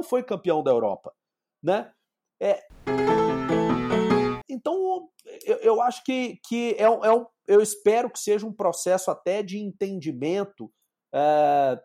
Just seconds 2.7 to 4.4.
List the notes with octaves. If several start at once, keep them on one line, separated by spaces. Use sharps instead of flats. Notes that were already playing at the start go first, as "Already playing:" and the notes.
C3 G#4
G#4
E3 A3 A4
A4
C3
E3 A3
B2
F#3 A3
B2 G#4